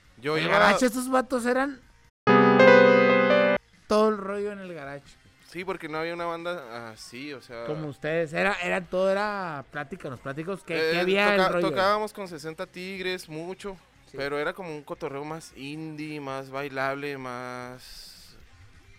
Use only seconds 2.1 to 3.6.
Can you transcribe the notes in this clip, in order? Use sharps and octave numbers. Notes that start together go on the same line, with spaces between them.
C3 G3 B3 G#4
C5
B4
C5
D5